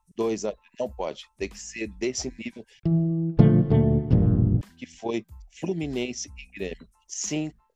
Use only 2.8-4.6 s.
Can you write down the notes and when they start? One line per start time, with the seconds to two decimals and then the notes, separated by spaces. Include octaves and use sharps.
2.85 E3
3.39 A#2 D3 F3 A3
3.70 D2 A#2 A3
4.11 E1 A#1 G2 A#2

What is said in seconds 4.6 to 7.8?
que foi Fluminense e Grêmio, 5